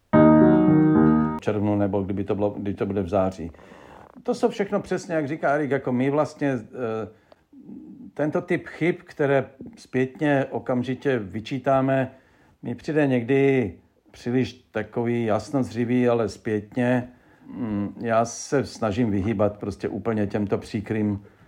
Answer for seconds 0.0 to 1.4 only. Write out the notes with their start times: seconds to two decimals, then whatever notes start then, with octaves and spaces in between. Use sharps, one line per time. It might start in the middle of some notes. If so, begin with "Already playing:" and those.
0.13 D#2 D#4
0.41 F#3
0.68 D#3
0.95 D#2